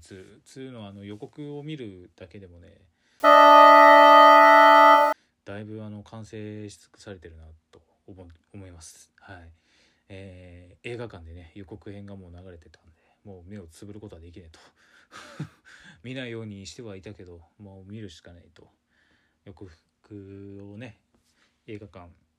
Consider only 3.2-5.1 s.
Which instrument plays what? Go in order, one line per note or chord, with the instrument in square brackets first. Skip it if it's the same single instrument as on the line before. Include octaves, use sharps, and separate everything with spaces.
[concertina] D4 D#5 E5